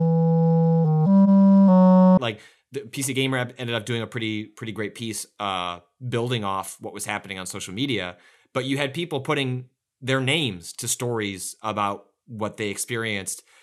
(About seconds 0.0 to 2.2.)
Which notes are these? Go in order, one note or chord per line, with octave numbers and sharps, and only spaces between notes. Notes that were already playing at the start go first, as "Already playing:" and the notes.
Already playing: E3
D#3
G3
G3
F#3